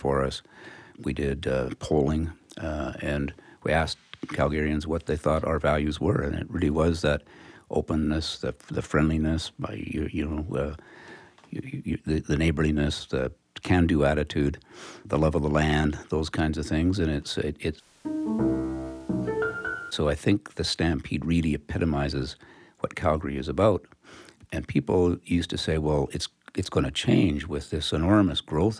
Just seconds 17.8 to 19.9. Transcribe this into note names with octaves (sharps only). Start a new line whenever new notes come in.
D#4
A3
C2
B1
A4
F6
F#6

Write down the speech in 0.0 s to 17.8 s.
for us. We did uh, polling, uh, and we asked Calgarians what they thought our values were, and it really was that openness, the the friendliness, by you, you know. Uh, you, you, the, the neighborliness, the can-do attitude, the love of the land, those kinds of things, and it's it, it.